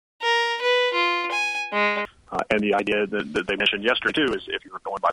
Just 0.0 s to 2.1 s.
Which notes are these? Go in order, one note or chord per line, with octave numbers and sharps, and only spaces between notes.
A#4
B4
F4
G#5
G#3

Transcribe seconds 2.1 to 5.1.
Uh, and the idea that, that they mentioned yesterday too is if you're going by